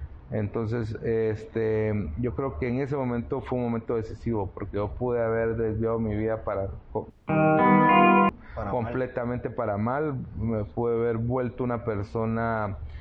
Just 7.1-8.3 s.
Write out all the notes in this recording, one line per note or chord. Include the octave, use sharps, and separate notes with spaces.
D#3 G3
G3 B3
F4